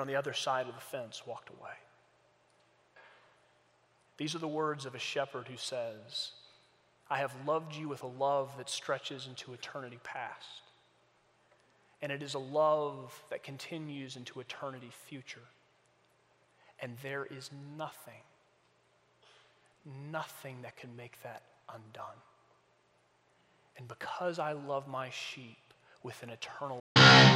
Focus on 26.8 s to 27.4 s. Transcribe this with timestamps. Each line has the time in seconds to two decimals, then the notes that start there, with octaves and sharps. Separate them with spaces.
26.96 C2